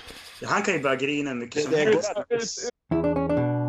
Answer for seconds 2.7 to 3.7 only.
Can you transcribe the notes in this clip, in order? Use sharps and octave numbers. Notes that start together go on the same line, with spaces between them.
E2 E4
D4
C#4
D4
B2